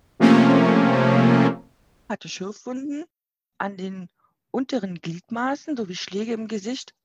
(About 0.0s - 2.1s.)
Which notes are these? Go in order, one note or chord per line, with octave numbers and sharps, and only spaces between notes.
C3 F3 A3 A#3 C#4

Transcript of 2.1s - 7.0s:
hatte Schürfwunden an den unteren Gliedmaßen sowie Schläge im Gesicht,